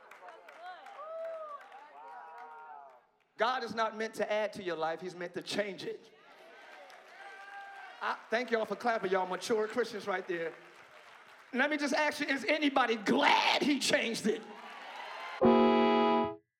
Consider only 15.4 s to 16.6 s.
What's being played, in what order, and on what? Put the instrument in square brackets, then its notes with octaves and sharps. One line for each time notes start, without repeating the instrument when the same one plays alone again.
[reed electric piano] A#3 F#4 C5 [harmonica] E4 G#4